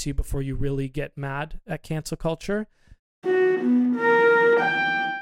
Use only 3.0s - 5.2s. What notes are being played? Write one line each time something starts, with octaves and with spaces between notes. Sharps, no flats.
F#4
B3
A#4
G5